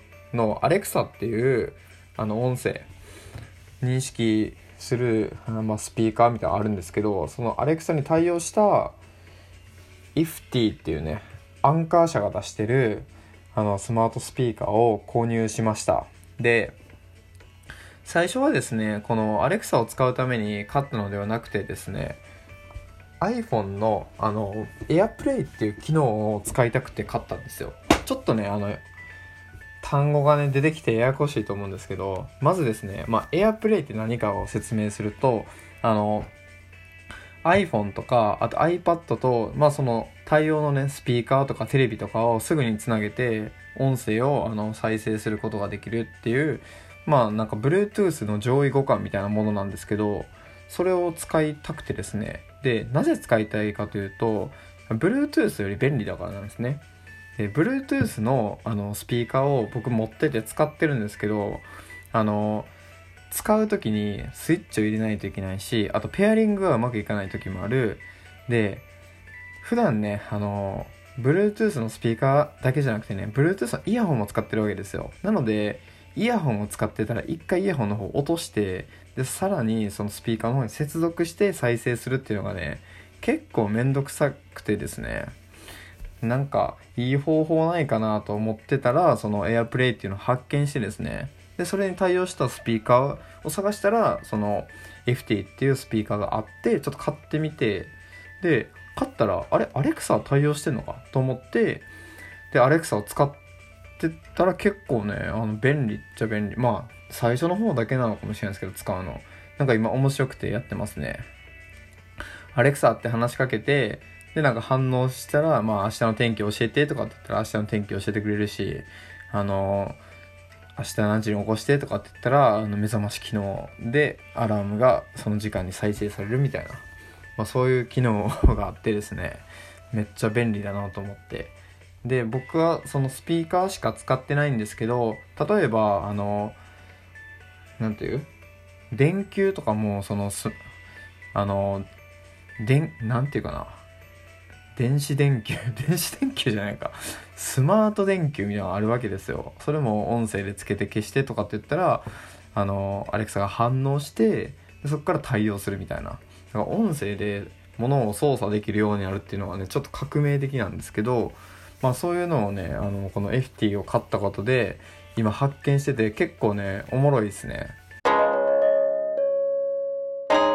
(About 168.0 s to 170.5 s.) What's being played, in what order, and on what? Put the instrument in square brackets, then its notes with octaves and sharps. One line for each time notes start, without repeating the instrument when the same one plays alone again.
[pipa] C#3 F3 G#3 [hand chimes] B4
[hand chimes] D#5
C#5
C#5
D#5
C#5
[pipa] G#3 D#4 G#4 [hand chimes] C#5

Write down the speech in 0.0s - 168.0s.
の Alexa っていう あの音声 認識する、まあ、スピーカーみたいなのあるんですけどその Alexa に対応した IFT っていうね アンカー社が出してるあのスマートスピーカーを購入しました。で 最初はですねこの Alexa を使うために買ったのではなくてですね iPhone のあの AirPlay っていう機能を使いたくて買ったんですよ。ちょっとねあの 単語がね出てきてややこしいと思うんですけどまずですね、まあ、AirPlay って何かを説明すると あの iPhone とかあと iPad と、まあ、その対応のねスピーカーとかテレビとかをすぐにつなげて音声をあの再生することができるっていう まあなんか Bluetooth の上位互換みたいなものなんですけど それを使いたくてですね。でなぜ使いたいかというと Bluetooth より便利だからなんですね。で Bluetooth のあのスピーカーを僕持ってて使ってるんですけど あの使う時にスイッチを入れないといけないしあとペアリングがうまくいかない時もある。で普段ねあの Bluetooth のスピーカーだけじゃなくてね Bluetooth のイヤホンも使ってるわけですよ。なのでイヤホンを使ってたら一回イヤホンの方落としてでさらにそのスピーカーの方に接続して再生するっていうのがね結構めんどくさくてですね。なんかいい方法ないかなと思ってたらその AirPlay っていうのを発見してですね。でそれに対応したスピーカーを探したらその FT っていうスピーカーがあってちょっと買ってみて で買ったらあれアレクサ対応してんのかと思ってでアレクサを使っててたら結構ねあの便利っちゃ便利。まあ最初の方だけなのかもしれないですけど使うの。なんか今面白くてやってますね。アレクサって話しかけてでなんか反応したらまあ明日の天気教えてとかって言ったら明日の天気教えてくれるしあの明日何時に起こしてとかって言ったらあの目覚まし機能でアラームがその時間に再生されるみたいな、まあ、そういう機能があってですね。めっちゃ便利だなと思って。で僕はそのスピーカーしか使ってないんですけど例えばあの何て言う？電球とかもそのすあの電なんて言うかな？電子電球？電子電球じゃないか。スマート電球みたいなのあるわけですよ。それも音声でつけて消してとかって言ったらあのアレクサが反応してそこから対応するみたいな。だから音声で物を操作できるようになるっていうのはねちょっと革命的なんですけど まあそういうのをねあのこの FT を買ったことで 今発見してて結構ねおもろいですね